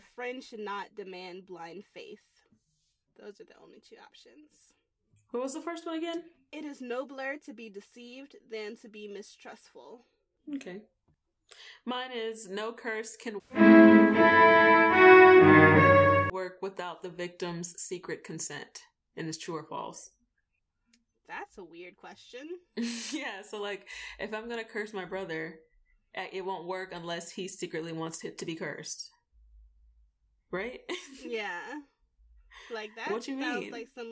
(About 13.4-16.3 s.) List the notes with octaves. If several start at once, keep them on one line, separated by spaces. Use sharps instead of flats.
G#3 A3 C4 E4
E4 A4
E4 F#4
G2 D#3
C#5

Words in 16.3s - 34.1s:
work without the victim's secret consent. And it's true or false. That's a weird question. yeah, so like if I'm gonna curse my brother, uh, it won't work unless he secretly wants it to be cursed. Right? Yeah. Like that What you sounds mean? like some